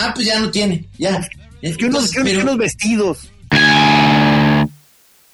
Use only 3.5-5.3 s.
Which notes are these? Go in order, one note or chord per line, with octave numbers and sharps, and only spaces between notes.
D2 G#5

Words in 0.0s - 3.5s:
Ah, pues ya no tiene. Ya. Es que unos, unos vestidos.